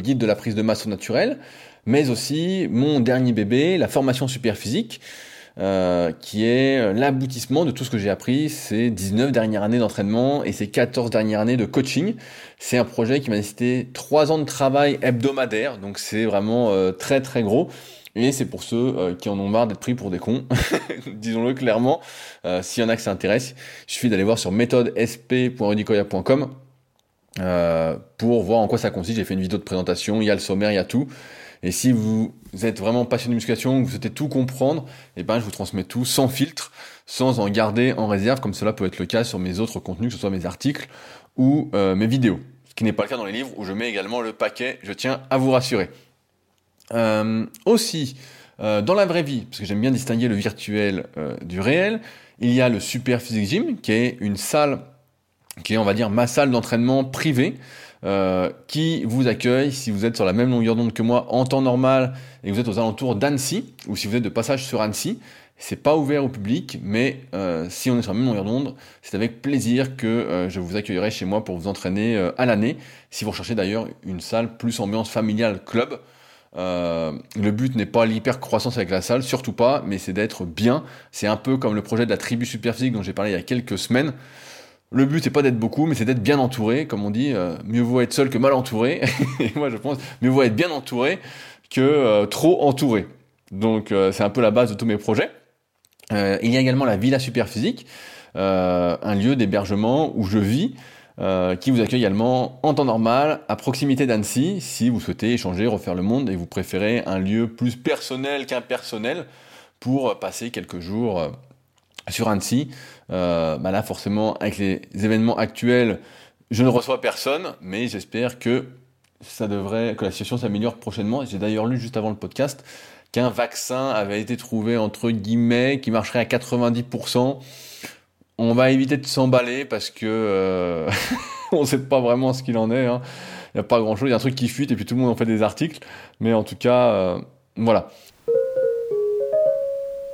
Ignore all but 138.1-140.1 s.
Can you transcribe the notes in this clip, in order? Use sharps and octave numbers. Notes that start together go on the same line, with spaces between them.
A#4
C5
C5
A#4
G#4
C#5
D#5
C#5